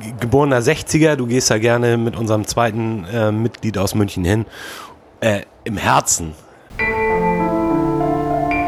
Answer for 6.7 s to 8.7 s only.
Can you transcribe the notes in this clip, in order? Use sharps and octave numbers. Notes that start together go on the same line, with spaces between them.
A3 B6 D7
F3
E4
D3
F4
F4
D7